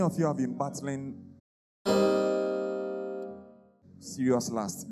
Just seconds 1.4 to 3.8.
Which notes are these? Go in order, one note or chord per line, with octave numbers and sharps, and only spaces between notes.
G3 A#3 C4 D#4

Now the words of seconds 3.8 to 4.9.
serious lust